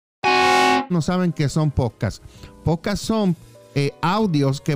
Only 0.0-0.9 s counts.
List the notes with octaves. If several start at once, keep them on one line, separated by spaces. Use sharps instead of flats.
C4 F#4 G#5